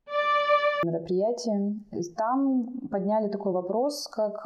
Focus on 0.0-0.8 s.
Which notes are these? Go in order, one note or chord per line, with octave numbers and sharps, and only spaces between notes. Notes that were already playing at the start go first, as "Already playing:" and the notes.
D5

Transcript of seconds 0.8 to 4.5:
мероприятии. Там подняли такой вопрос, как